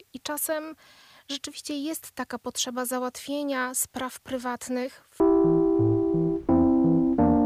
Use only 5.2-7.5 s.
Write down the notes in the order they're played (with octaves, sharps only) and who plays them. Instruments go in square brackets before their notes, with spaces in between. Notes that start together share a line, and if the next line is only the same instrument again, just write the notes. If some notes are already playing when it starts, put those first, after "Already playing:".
Already playing: [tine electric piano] E4 G4
E3
A2
E3
E2 C4 E4
E3
E2 A#3 D4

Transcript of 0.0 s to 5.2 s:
I czasem rzeczywiście jest taka potrzeba załatwienia spraw prywatnych